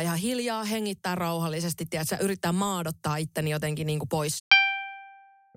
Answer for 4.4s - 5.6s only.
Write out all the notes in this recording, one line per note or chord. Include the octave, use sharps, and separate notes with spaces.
G5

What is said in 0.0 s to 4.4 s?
ihan hiljaa, hengittää rauhallisesti, tiedätkö, yrittää maadottaa itteni jotenkin niin kuin pois